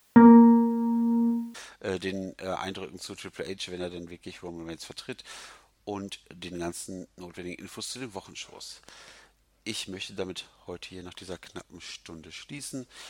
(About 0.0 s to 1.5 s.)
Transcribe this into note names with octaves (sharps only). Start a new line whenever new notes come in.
A#3